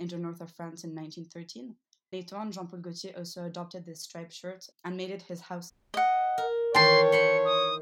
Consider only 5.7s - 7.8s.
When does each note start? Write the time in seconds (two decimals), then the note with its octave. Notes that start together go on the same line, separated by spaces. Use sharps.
5.94 D#5 F#5
6.38 A#4
6.75 D#3 E3 E4 C#5 G5 A5 C6
7.12 C5 B5 C6 C#7
7.45 D#6